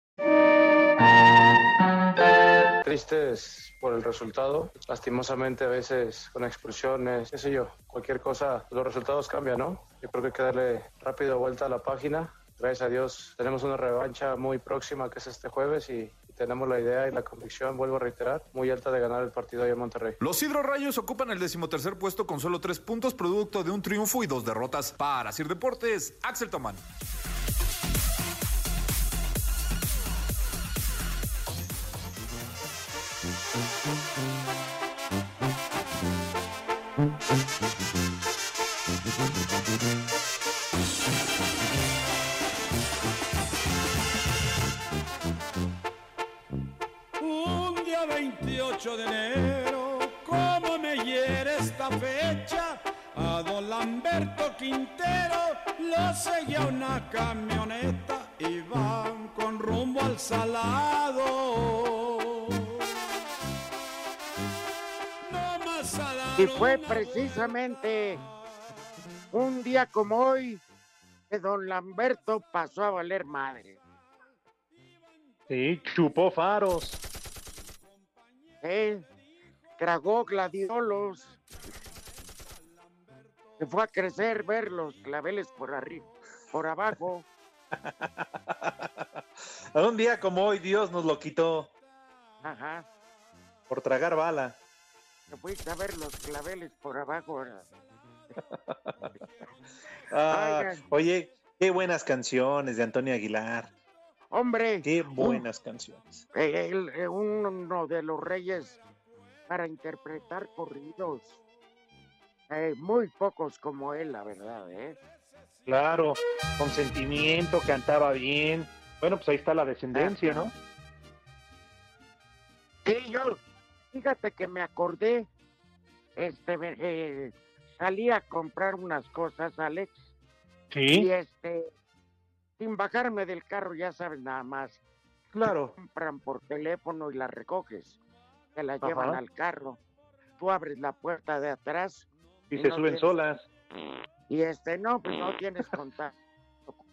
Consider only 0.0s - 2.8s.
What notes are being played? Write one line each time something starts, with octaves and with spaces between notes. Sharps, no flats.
D#4 D5
A#2 A#5
F#3
A4 C5 F5 A5